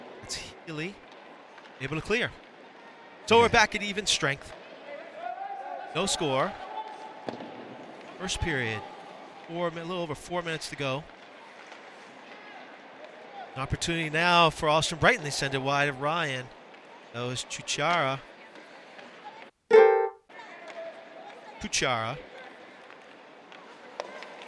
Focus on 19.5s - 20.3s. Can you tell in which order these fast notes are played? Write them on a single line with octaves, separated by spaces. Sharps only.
A#4 A4 C5 G4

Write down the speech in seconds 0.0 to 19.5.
it's Healy able to clear. So we're back at even strength. No score. First period. Four, a little over four minutes to go. An opportunity now for Allston Brighton. They send it wide of Ryan. That was Chuchara.